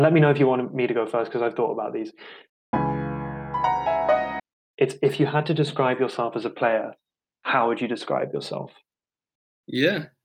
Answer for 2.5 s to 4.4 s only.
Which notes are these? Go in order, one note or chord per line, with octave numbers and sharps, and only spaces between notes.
C#2 C#3 E3 G#5 B5
B5
F#5 A#5
E5 G#5
D#5 F#5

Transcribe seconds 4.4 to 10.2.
It's if you had to describe yourself as a player, how would you describe yourself? Yeah.